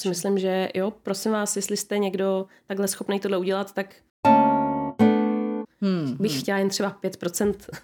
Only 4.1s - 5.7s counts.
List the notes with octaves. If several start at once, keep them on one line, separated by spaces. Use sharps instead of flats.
D2 A#3 C#4 D#5 A5
A3 B3 D4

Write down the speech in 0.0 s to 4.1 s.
si myslím, že jo, prosím vás, jestli jste někdo takhle schopný tohle udělat, tak